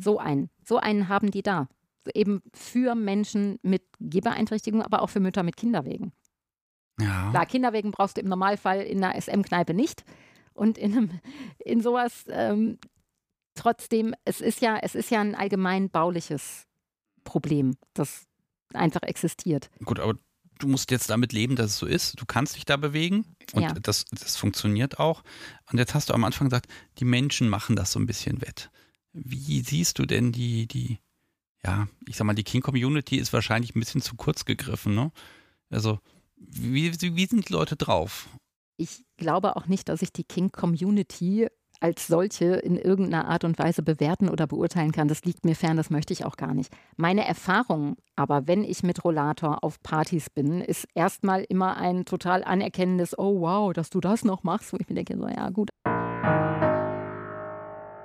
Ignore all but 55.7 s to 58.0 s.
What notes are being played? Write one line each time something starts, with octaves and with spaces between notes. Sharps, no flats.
A#1
G#2 D#3
G#1 D#4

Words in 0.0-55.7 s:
So einen. So einen haben die da eben für Menschen mit Gehbeeinträchtigungen, aber auch für Mütter mit Kinderwegen. Ja. Klar, Kinderwegen brauchst du im Normalfall in einer SM-Kneipe nicht. Und in, einem, in sowas ähm, trotzdem, es ist ja, es ist ja ein allgemein bauliches Problem, das einfach existiert. Gut, aber du musst jetzt damit leben, dass es so ist. Du kannst dich da bewegen und ja. das, das funktioniert auch. Und jetzt hast du am Anfang gesagt, die Menschen machen das so ein bisschen wett. Wie siehst du denn die, die ja, ich sag mal, die King-Community ist wahrscheinlich ein bisschen zu kurz gegriffen, ne? Also, wie, wie sind die Leute drauf? Ich glaube auch nicht, dass ich die King-Community als solche in irgendeiner Art und Weise bewerten oder beurteilen kann. Das liegt mir fern, das möchte ich auch gar nicht. Meine Erfahrung aber, wenn ich mit Rollator auf Partys bin, ist erstmal immer ein total anerkennendes, oh wow, dass du das noch machst, wo ich mir denke, so ja gut,